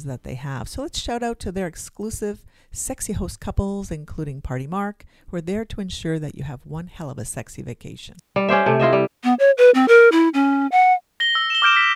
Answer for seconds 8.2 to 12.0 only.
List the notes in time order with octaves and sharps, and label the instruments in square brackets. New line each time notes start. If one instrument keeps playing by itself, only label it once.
[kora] G3
C#4 G4 C5 E5
C3 A3
E4 F4 D#5 E5
G3
[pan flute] B3
C#5
B4
C4
A#4
E4
C#4
F#5
[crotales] A#6 G7
E6
E7 G7
D6 F6 G6 D7 E7
B6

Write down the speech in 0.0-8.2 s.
that they have. So let's shout out to their exclusive sexy host couples, including Party Mark, who are there to ensure that you have one hell of a sexy vacation.